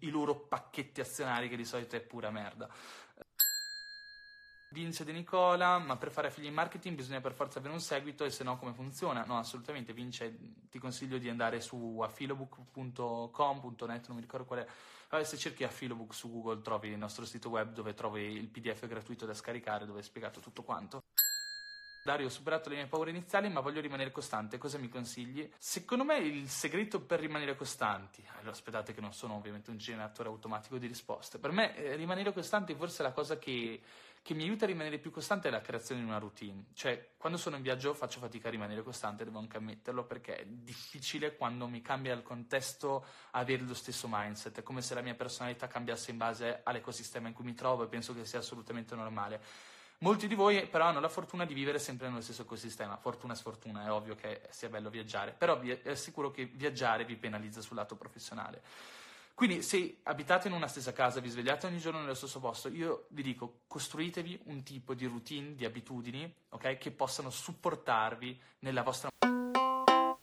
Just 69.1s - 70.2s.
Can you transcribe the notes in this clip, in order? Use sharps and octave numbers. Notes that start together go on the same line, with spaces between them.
B3
C4
C4 E4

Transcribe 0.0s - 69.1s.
i loro pacchetti azionari, che di solito è pura merda. Vince De Nicola, ma per fare affiliate marketing bisogna per forza avere un seguito e se no come funziona? No, assolutamente, Vince, ti consiglio di andare su affilobook.com.net, non mi ricordo qual è. Vabbè, se cerchi Affilobook su Google trovi il nostro sito web dove trovi il PDF gratuito da scaricare dove è spiegato tutto quanto. Dario, ho superato le mie paure iniziali, ma voglio rimanere costante. Cosa mi consigli? Secondo me il segreto per rimanere costanti. Allora, aspettate che non sono ovviamente un generatore automatico di risposte. Per me eh, rimanere costanti forse è la cosa che, che, mi aiuta a rimanere più costante è la creazione di una routine. Cioè, quando sono in viaggio faccio fatica a rimanere costante, devo anche ammetterlo, perché è difficile quando mi cambia il contesto avere lo stesso mindset. È come se la mia personalità cambiasse in base all'ecosistema in cui mi trovo e penso che sia assolutamente normale. Molti di voi però hanno la fortuna di vivere sempre nello stesso ecosistema, fortuna sfortuna, è ovvio che sia bello viaggiare, però vi assicuro che viaggiare vi penalizza sul lato professionale. Quindi se abitate in una stessa casa, vi svegliate ogni giorno nello stesso posto, io vi dico costruitevi un tipo di routine, di abitudini, okay, che possano supportarvi nella vostra